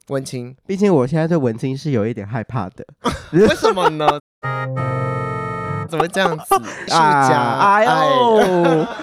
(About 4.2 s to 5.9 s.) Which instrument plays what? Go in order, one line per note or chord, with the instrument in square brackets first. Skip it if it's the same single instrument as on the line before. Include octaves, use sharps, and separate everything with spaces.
[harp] C3 [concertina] G#4 A#4 D#5
[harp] A#1 A2 F3 [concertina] A4 D#5
[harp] G#2 D3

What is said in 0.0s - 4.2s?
文青，毕竟我现在对文青是有一点害怕的。为什么呢？